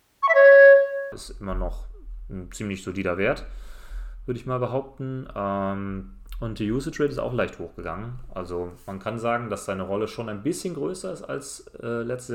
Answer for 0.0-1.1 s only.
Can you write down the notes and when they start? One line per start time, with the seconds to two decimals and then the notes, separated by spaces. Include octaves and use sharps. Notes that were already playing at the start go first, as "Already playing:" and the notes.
0.22 C#6
0.28 E5
0.34 C#5